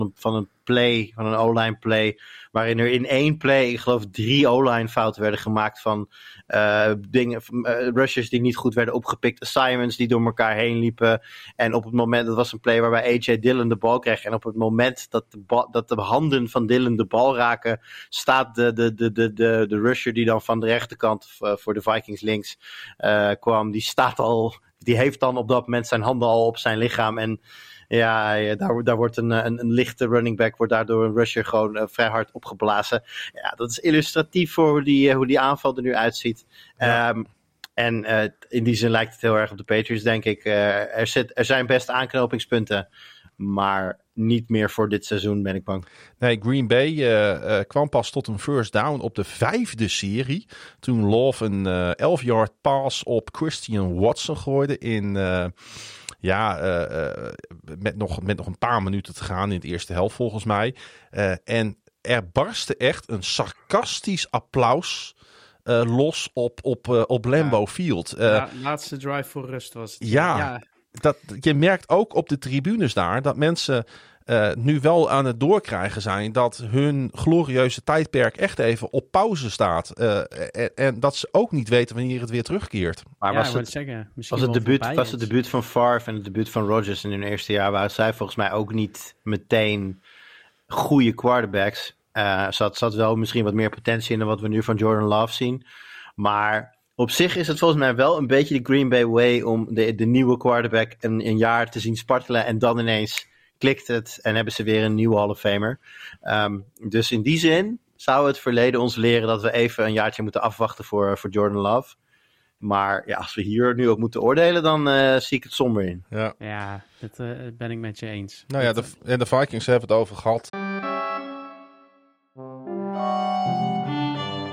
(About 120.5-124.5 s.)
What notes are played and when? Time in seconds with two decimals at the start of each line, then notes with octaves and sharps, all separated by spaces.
120.53 G3 D5
120.83 C#4 E5
122.37 C3
122.67 G3 F4
122.96 D#5 F#5 C#6
123.46 C3 F3 G#3
123.85 C#3 D4
124.17 G2 D5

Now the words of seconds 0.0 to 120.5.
een, van een play, van een O-line play, waarin er in één play, ik geloof, drie O-line fouten werden gemaakt van eh, dingen, eh, rushers die niet goed werden opgepikt, assignments die door elkaar heen liepen. En op het moment, dat was een play waarbij AJ Dillon de bal kreeg. En op het moment dat de, dat de handen van Dillon de bal raken, staat de, de, de, de, de, de rusher die dan van de rechterkant eh, voor de Vikings links kwam, die staat al, die heeft dan op dat moment zijn handen al op zijn lichaam. En ja, ja, daar, daar wordt een, een, een lichte running back, wordt daardoor een rusher gewoon eh, vrij hard opgeblazen. Ja, dat is illustratief voor hoe die, eh, hoe die aanval er nu uitziet. Ehm, en eh, in die zin lijkt het heel erg op de Patriots, denk ik. Eh, er, zit, er zijn best aanknopingspunten, maar niet meer voor dit seizoen, ben ik bang. Nee, Green Bay eh, eh, kwam pas tot een first down op de vijfde serie. Toen Love een eh 11-yard pass op Christian Watson gooide in... ja, eh, eh, met, nog, met nog een paar minuten te gaan in het eerste helft volgens mij. Eh, en er barstte echt een sarcastisch applaus los op, op, op Lambeau Field. Eh, Ja, laatste drive voor rust was het. Ja. dat, je merkt ook op de tribunes daar dat mensen eh, nu wel aan het doorkrijgen zijn dat hun glorieuze tijdperk echt even op pauze staat. Eh, en, en dat ze ook niet weten wanneer het weer terugkeert. Maar Ja, was het, zeggen. Misschien was het, debuut, was het debuut van Favre en het debuut van Rodgers in hun eerste jaar, waren zij volgens mij ook niet meteen goede quarterbacks. Eh zat, zat wel misschien wat meer potentie in dan wat we nu van Jordan Love zien. Maar op zich is het volgens mij wel een beetje de Green Bay way om de, de nieuwe quarterback een, een jaar te zien spartelen. En dan ineens klikt het en hebben ze weer een nieuwe Hall of Famer. Ehm, dus in die zin zou het verleden ons leren dat we even een jaartje moeten afwachten voor, voor Jordan Love. Maar ja, als we hier nu op moeten oordelen, dan eh, zie ik het somber in. Ja. Ja, dat eh, ben ik met je eens. Nou ja, de, en de Vikings hebben het over gehad.